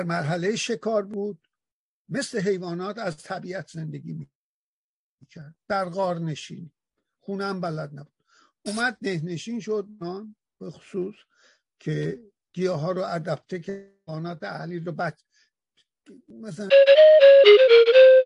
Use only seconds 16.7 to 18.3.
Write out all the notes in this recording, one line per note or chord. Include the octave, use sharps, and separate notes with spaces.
C#5
C#5
D#5
C#5
G#4
C5
A#4
A#4
C5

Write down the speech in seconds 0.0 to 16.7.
مرحله شکار بود. مثل حیوانات از طبیعت زندگی می‌کرد. در غار نشینی خونه هم بلد نبود. اومد نهنشین شد. به خصوص که گیاه ها رو ادپته که حیوانات اهلی رو بچ مثلا